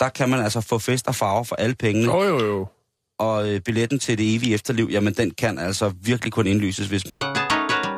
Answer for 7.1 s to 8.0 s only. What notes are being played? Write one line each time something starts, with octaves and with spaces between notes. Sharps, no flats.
C#3 F#5
B3 G#4 A5
A3 C#4 D#4 A#4 B4 C#5
F#4 A#4 B4 C#5
G3